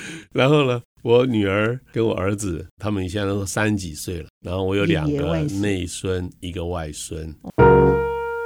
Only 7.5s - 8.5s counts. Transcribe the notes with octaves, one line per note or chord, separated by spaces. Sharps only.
C#2 C#3 F#3 A#4